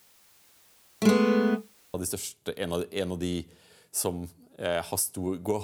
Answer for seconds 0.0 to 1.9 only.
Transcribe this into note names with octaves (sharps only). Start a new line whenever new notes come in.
G#3 A3 B3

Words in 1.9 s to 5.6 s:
av de største, en av, en av de som eh, har, stor, går,